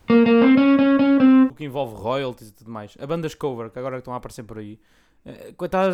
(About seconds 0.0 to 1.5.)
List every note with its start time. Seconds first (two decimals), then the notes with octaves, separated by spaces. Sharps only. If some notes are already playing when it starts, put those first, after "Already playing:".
0.10 A#3
0.26 A#3
0.42 C4
0.57 C#4
0.79 C#4
0.99 C#4
1.20 C4